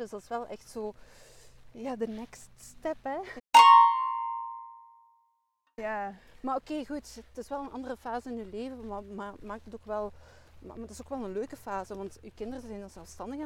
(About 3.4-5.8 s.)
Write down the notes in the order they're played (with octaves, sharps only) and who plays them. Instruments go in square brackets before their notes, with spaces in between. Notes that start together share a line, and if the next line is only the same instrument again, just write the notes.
[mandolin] A#5 C6 C#6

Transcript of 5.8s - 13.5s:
Ja. Maar oké, goed, het is wel een andere fase in je leven, maar, maar maakt het ook wel... Maar het is ook wel een leuke fase, want je kinderen zijn dan zelfstandig aan